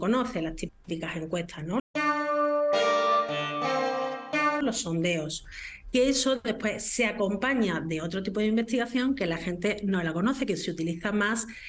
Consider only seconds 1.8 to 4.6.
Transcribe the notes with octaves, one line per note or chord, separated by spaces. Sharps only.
D4
G3 A3 A#4
D3
A#3 C4
D4